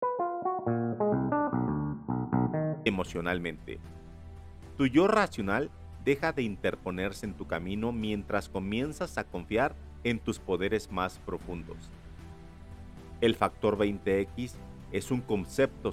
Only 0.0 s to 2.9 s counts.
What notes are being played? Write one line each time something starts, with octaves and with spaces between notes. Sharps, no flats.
B4
F4
F#4
A#2
G#3
C2
D4
B1
D2
B1
B1
D#3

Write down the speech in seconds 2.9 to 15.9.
emocionalmente. Tu yo racional deja de interponerse en tu camino mientras comienzas a confiar en tus poderes más profundos. El factor 20X es un concepto